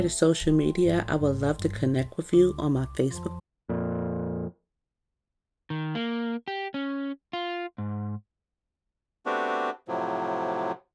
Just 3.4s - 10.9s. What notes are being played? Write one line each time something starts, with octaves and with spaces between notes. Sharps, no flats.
F2 A#2
D#3
A#3
G4
C#4
F4
G#2
A3 B3 C4 D4 F#4 G4
A2 C3 F3 F#3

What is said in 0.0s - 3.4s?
to social media. I would love to connect with you on my Facebook